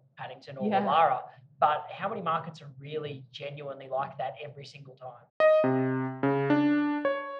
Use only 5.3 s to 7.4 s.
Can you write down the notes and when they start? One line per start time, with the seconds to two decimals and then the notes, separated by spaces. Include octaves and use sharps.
5.40 D#5
5.64 C3
6.23 C#3
6.50 D4
7.05 C#5